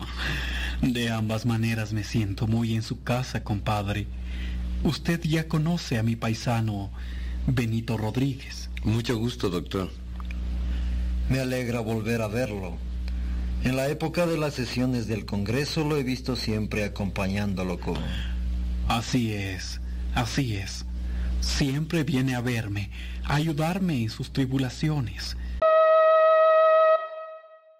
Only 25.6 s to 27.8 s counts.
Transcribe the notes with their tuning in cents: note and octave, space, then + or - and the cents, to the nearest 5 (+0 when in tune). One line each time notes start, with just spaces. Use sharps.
D#5 +40